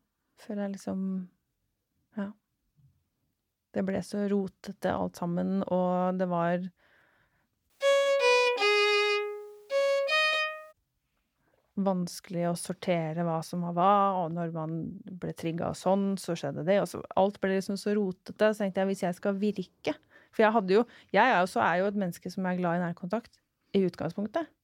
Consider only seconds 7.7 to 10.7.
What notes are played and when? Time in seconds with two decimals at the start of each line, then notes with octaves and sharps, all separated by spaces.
7.82 C#5
8.21 B4
8.58 G#4
9.71 C#5
10.09 D#5